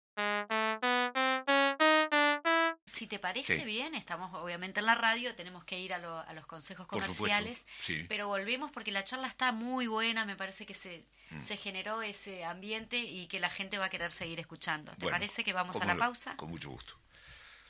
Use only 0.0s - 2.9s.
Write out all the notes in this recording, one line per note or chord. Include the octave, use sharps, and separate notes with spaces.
G#3
A3
B3
C4
C#4
D#4
D4
E4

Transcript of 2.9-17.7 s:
si te parece Sí. bien, estamos obviamente en la radio, tenemos que ir a, lo- a los consejos comerciales, sí. pero volvemos porque la charla está muy buena, me parece que se, Mm. se generó ese ambiente y que la gente va a querer seguir escuchando. ¿Te Bueno, parece que vamos a la pausa? Con mucho gusto.